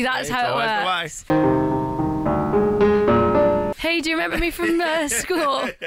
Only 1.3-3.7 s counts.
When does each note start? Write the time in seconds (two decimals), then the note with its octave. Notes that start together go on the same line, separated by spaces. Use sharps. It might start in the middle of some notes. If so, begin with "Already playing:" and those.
Already playing: D#3 C5
1.43 C3
1.71 C3
1.99 D#3
2.26 D2
2.53 G#3
2.81 G#3
3.08 A#2
3.35 D4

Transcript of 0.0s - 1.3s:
That's how it works.